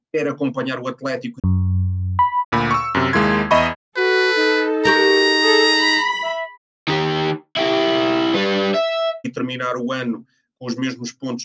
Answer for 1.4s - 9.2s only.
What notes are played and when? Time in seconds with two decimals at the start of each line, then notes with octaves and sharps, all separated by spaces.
1.44 F#2
2.19 B5
2.52 D2 A#2 B5
2.71 C#6 E6
2.95 F#2 C3
3.13 D#2 G#3 A#3 E4 C6 G#6
3.51 E2 D#5 E5 B5 C#6
3.97 F#4 A4 B4
4.36 D#4
4.85 F#4 G4 A#4 A#5
5.43 G#4 A4
5.75 B5
6.23 E5
6.88 D#3 G4
7.57 E4 G4
8.34 G3 B4
8.74 E5